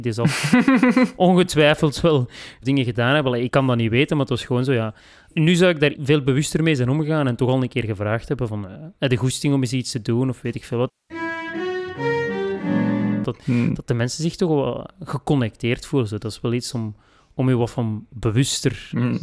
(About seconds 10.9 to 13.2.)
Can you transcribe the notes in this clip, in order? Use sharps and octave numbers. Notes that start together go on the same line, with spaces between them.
E4
F#4
C#3 A#4
G3 G4
A#2 E3 F#3 G#3 B3 D4